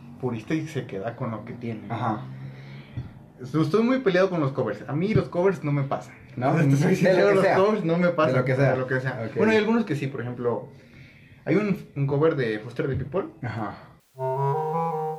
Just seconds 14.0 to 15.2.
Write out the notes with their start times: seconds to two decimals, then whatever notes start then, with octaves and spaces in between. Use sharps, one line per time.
14.17 C3
14.36 C#3
14.54 D#3
14.73 E3
14.92 D#3